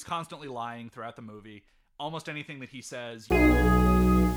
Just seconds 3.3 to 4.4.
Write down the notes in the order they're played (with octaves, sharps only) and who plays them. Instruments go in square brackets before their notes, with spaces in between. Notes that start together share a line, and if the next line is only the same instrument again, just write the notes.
[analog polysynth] B1 G#4